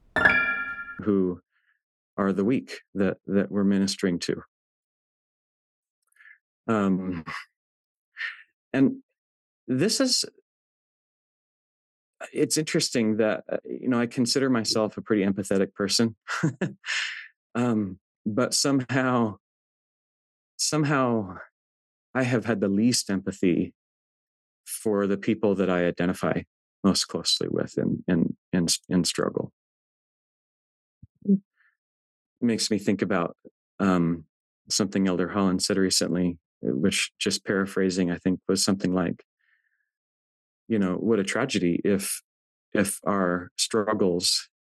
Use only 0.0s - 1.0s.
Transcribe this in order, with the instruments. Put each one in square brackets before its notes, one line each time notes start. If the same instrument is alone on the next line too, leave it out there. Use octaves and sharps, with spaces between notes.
[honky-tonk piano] A6
F6
G#6
D7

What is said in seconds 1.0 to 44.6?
who are the weak that that we're ministering to um and this is it's interesting that uh, you know i consider myself a pretty empathetic person um but somehow somehow I have had the least empathy for the people that I identify most closely with in in in, in struggle. Makes me think about um, something Elder Holland said recently, which just paraphrasing, I think was something like, you know, what a tragedy if if our struggles